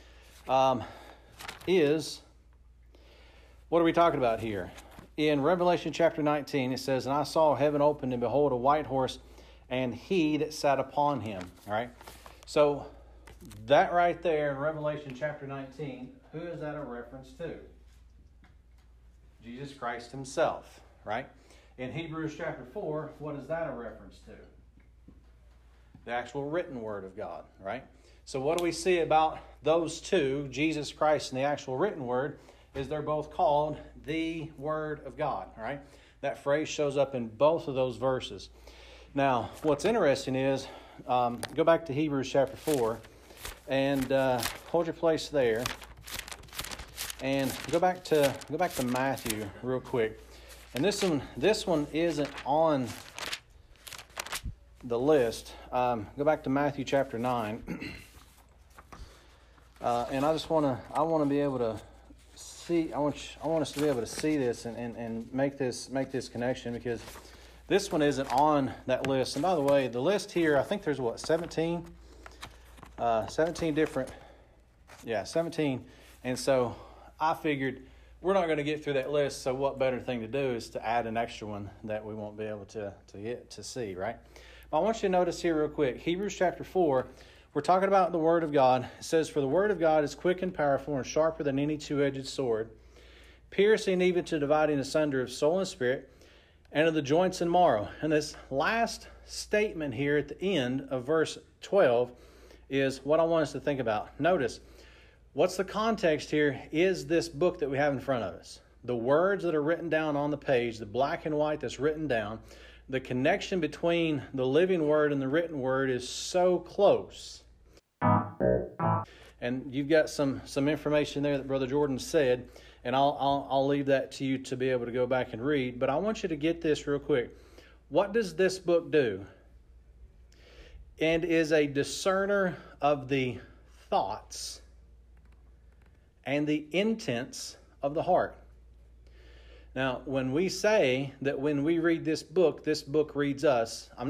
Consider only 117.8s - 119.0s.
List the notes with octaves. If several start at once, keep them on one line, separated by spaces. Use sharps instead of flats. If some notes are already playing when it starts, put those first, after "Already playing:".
G#2 E3 B3
B1
A2 E3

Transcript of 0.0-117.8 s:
um, is what are we talking about here? In Revelation chapter 19, it says, And I saw heaven opened, and behold, a white horse, and he that sat upon him. All right? So, that right there in Revelation chapter 19 who is that a reference to? Jesus Christ Himself, right? In Hebrews chapter 4, what is that a reference to? The actual written Word of God, right? So, what do we see about those two, Jesus Christ and the actual written Word, is they're both called the Word of God, right? That phrase shows up in both of those verses. Now, what's interesting is um, go back to Hebrews chapter 4 and uh, hold your place there. And go back to go back to Matthew real quick. And this one this one isn't on the list, um, go back to Matthew chapter 9. Uh, and I just want to I want to be able to see I want you, I want us to be able to see this and, and, and make this make this connection because this one isn't on that list. And by the way, the list here I think there's what 17 uh, 17 different yeah 17 and so I figured we're not going to get through that list. So what better thing to do is to add an extra one that we won't be able to to get to see right. But I want you to notice here real quick Hebrews chapter four we're talking about the Word of God. It says, For the Word of God is quick and powerful and sharper than any two edged sword, piercing even to dividing asunder of soul and spirit, and of the joints and marrow. And this last statement here at the end of verse 12 is what I want us to think about. Notice, what's the context here is this book that we have in front of us. The words that are written down on the page, the black and white that's written down, the connection between the living word and the written word is so close